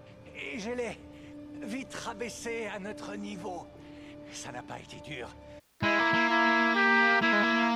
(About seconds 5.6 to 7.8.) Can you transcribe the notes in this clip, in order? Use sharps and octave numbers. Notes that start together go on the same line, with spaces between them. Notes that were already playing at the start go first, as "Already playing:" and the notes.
G#3 E4
A#3
A#3
E4
G4
A#3 E4
G#3
A#3